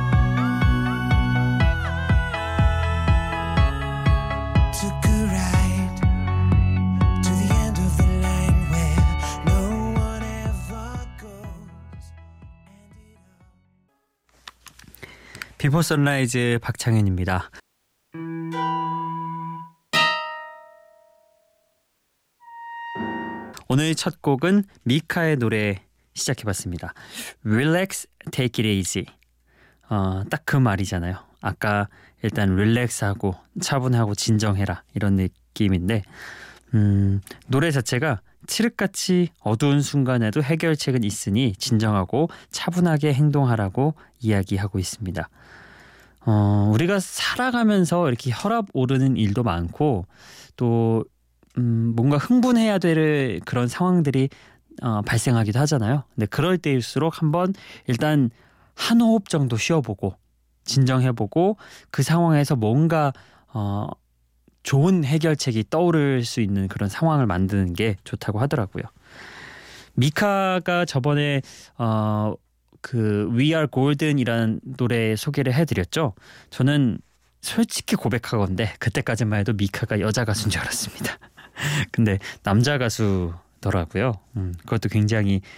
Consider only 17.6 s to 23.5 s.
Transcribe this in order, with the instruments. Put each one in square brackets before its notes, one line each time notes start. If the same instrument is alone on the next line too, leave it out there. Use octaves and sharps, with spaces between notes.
[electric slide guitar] E3
[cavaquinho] A#4 B4 G5
[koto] D#5 E5 A#5
[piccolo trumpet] A#5
[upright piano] G#1 D#2 [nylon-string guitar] F3 A3 E4